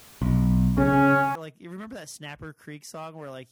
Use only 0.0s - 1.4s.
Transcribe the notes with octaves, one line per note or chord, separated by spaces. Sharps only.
B1
C#3 C#4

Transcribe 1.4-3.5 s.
like you remember that snapper creek song where like